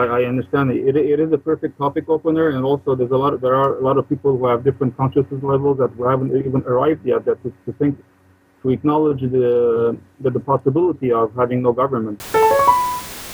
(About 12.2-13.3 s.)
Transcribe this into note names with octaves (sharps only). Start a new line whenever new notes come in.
A4
A5
C#5
C#6
B5